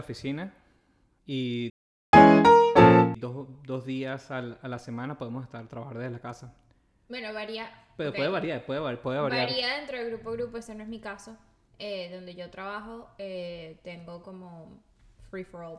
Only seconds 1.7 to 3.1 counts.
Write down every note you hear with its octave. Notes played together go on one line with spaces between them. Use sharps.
E3 G#3 C#4 G#4 G#5
A#4 A#5
A#2 F3 A#3 C#4 A4 A5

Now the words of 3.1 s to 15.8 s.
dos, dos días al- a la semana podemos estar trabajar desde la casa. Bueno, varía. Pero ok. puede variar, puede, puede variar. Varía dentro de grupo a grupo, ese no es mi caso. Eh, donde yo trabajo, eh, tengo como free for all,